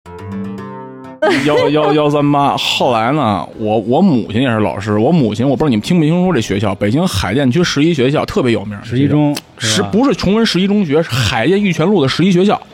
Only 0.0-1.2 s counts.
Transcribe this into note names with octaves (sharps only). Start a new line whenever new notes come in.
F2
G2
A2
A#2
C3
E3